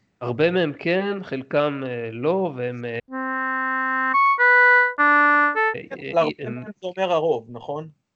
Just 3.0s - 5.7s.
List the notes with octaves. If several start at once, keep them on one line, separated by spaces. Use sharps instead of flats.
C4
C#6
B4
D4
A4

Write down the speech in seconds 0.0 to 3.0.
הרבה מהם כן, חלקם uh, לא, והם...